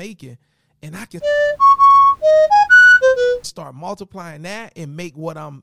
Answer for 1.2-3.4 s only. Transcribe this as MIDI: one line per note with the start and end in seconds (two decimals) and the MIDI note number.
1.21 1.50 74
1.59 1.72 85
1.78 2.09 85
2.22 2.44 75
2.50 2.62 80
2.69 2.95 90
3.01 3.14 72
3.15 3.31 71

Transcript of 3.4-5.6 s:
start multiplying that and make what I'm